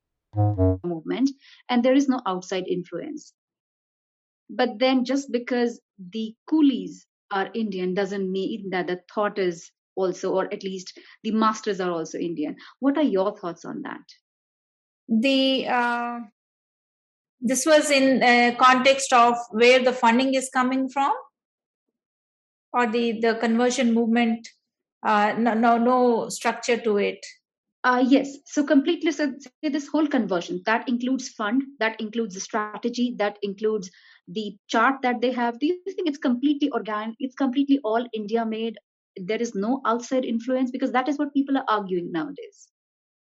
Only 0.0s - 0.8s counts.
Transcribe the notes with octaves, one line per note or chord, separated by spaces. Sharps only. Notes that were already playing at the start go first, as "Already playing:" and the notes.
G#2
F#2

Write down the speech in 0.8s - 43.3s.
movement and there is no outside influence. But then just because the coolies are indian doesn't mean that the thought is also or at least the masters are also indian. What are your thoughts on that? The uh, this was in uh, context of where the funding is coming from or the the conversion movement uh, no, no no structure to it? Uh, yes. So completely so this whole conversion that includes fund that includes the strategy that includes the chart that they have do you think it's completely organic it's completely all india made there is no outside influence because that is what people are arguing nowadays.